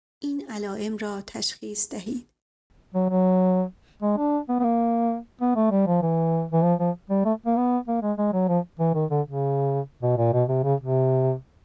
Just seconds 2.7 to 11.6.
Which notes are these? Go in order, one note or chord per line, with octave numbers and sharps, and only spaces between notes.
F#3
F#3
G#3
D4
B3
B3
A#3
B3
A3
G3
F3
E3
E3
F3
F3
G3
A3
A#3
B3
A#3
G#3
G#3
F#3
F3
E3
D#3
D3
C#3
B2
A#2
B2
C3
C#3
C3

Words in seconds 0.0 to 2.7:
این علائم را تشخیص دهید.